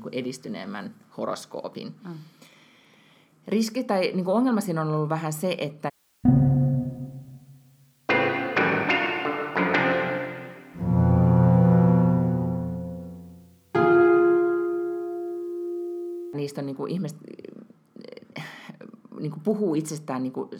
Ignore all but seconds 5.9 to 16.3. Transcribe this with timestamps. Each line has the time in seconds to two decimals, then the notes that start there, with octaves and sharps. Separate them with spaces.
6.25 C#3 B3
8.09 A2 C#3 B3 C4 F4
8.56 F#2 A2 D#3 E3 F#3 G3
8.89 D4 F4 F#4 F5
9.25 D3
9.56 F#2 D3 F3
9.74 C3 F3 C4 D4
10.78 F2 B2
13.75 F4 G#4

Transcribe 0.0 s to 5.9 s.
kuin edistyneemmän horoskoopin. Mm. Riski tai niin kuin ongelma siinä on ollut vähän se, että